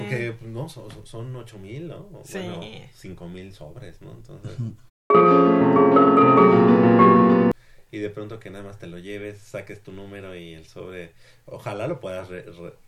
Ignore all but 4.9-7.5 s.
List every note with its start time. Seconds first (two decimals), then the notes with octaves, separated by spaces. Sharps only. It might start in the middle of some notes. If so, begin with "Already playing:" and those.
5.10 G#4
5.14 F3 A4
5.30 C#4
5.45 A3
5.60 C3
5.76 F3 G#4
5.92 C#4 A#4
6.07 A3
6.17 A4
6.22 C3
6.37 F#3 G#4
6.52 A#2
6.68 B3
6.83 A#2
6.99 F#3 G4
7.15 A#2
7.29 B3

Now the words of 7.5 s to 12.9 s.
y de pronto que nada más te lo lleves, saques tu número y el sobre, ojalá lo puedas re- re-